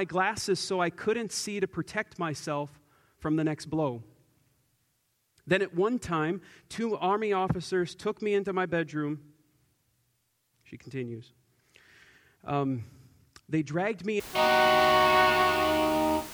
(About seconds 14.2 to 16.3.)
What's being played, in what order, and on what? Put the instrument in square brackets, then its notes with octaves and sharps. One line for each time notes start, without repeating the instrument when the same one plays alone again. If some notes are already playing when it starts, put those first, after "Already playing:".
[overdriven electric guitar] D#4 G4 [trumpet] F#4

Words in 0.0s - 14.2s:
glasses so I couldn't see to protect myself from the next blow. Then at one time, two army officers took me into my bedroom. She continues. Um, they dragged me